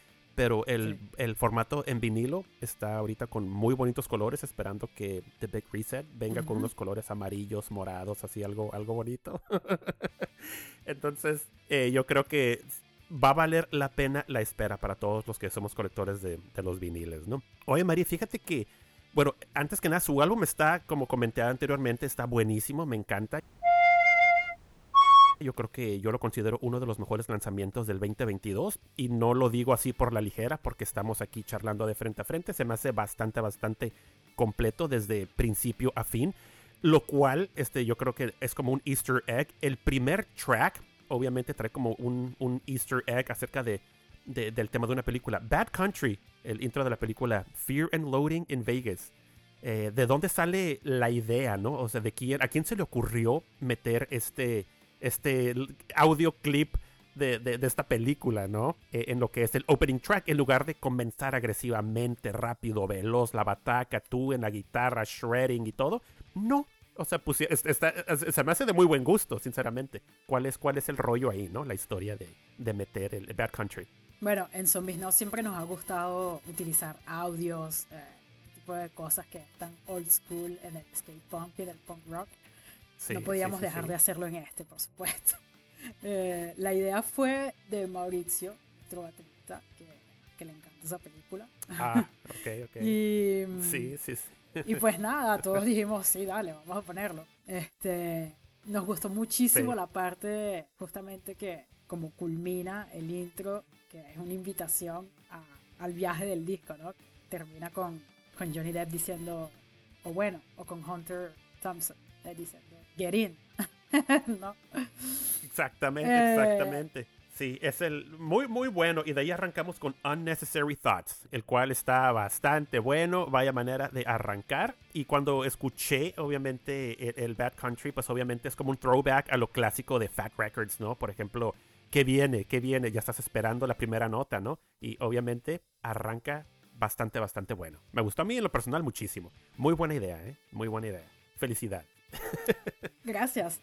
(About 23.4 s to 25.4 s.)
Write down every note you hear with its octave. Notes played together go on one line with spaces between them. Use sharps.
F5
C#6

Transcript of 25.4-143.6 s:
Yo creo que yo lo considero uno de los mejores lanzamientos del 2022 y no lo digo así por la ligera porque estamos aquí charlando de frente a frente. Se me hace bastante, bastante completo desde principio a fin. Lo cual, este, yo creo que es como un Easter egg. El primer track, obviamente, trae como un, un Easter egg acerca de, de- del tema de una película. Bad Country, el intro de la película Fear and Loading in Vegas. Eh, ¿De dónde sale la idea, no? O sea, ¿de quién, a quién se le ocurrió meter este, este audio clip de, de- de esta película, ¿no? Eh, en lo que es el opening track, en lugar de comenzar agresivamente, rápido, veloz, la bataca, tú en la guitarra, shredding y todo. No. O sea, pusi- es- está- es- se me hace de muy buen gusto, sinceramente. ¿Cuál es, cuál es el rollo ahí, no? La historia de, de meter el Bad Country. Bueno, en Zombies No siempre nos ha gustado utilizar audios, eh, tipo de cosas que están old school en el skate punk y en el punk rock. Sí, no podíamos sí, sí, dejar de hacerlo en este, por supuesto. Eh, la idea fue de Mauricio, nuestro baterista, que, que le encanta esa película. Ah, ok, ok. Y, mm, Sí, sí, sí. Y pues nada, todos dijimos, sí, dale, vamos a ponerlo. Este, nos gustó muchísimo Sí. la parte justamente que como culmina el intro, que es una invitación a- al viaje del disco, ¿no? Termina con, con Johnny Depp diciendo, o bueno, o con Hunter Thompson diciendo, get in, ¿no? Exactamente, Eh. Sí, es el muy, muy bueno. Y de ahí arrancamos con Unnecessary Thoughts, el cual está bastante bueno. Vaya manera de arrancar. Y cuando escuché, obviamente, el, el Bad Country, pues obviamente es como un throwback a lo clásico de Fat Records, ¿no? Por ejemplo, ¿qué viene? ¿Qué viene? Ya estás esperando la primera nota, ¿no? Y obviamente arranca bastante, bastante bueno. Me gustó a mí en lo personal muchísimo. Muy buena idea, ¿eh? Muy buena idea. Felicidad. Gracias.